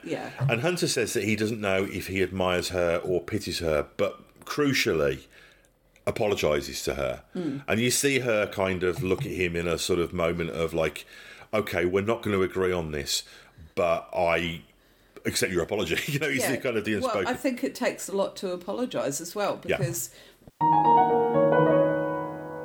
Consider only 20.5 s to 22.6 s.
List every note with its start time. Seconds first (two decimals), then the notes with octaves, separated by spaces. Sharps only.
20.60 D#3 A#5
20.73 G#5
20.85 A#3 A#5
20.97 F#5
21.10 A#3
21.34 D#3 C#5
21.52 B4
21.58 D#3
21.66 D#5
21.71 C#5